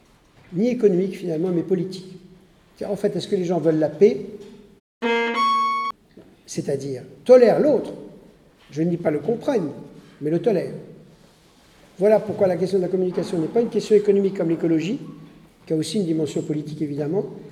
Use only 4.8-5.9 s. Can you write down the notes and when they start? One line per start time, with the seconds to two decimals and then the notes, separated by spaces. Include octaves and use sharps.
5.02 A#3
5.36 C#6